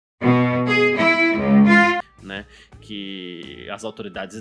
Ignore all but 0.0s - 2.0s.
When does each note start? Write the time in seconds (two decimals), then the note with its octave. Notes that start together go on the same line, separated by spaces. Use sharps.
0.23 B2
0.67 G#4
0.98 E4
1.37 C#2
1.67 F4